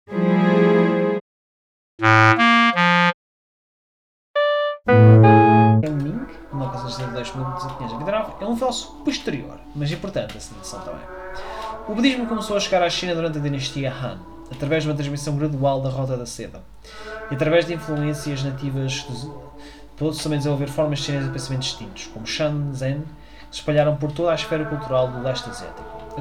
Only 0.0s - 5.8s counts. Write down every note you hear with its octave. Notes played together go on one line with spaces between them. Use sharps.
F3 G3 A3 E4 G#4 C5
A2
A#3
F3
D5
A2 B3
G#4